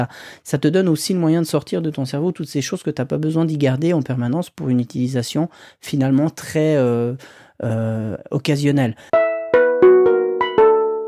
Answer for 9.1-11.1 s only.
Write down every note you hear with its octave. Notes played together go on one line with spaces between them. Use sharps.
E5
B4
F#4
A#4
B5
A4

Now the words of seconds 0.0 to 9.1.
as. Ça te donne aussi le moyen de sortir de ton cerveau toutes ces choses que tu n'as pas besoin d'y garder en permanence pour une utilisation finalement très euh, euh, occasionnelle.